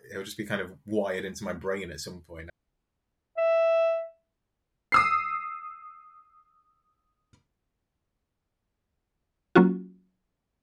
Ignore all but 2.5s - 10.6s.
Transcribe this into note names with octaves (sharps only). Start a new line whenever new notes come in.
E5
D#6 E6 C7
F#3 A#3 C#4 F4 F#4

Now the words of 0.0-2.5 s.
It'll just be kind of wired into my brain at some point.